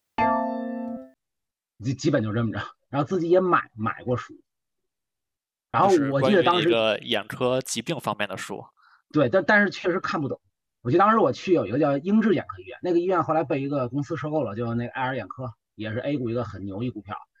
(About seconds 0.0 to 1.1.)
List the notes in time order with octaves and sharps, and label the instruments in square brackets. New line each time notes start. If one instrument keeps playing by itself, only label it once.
[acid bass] A#3 [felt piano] C4 E5 [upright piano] A5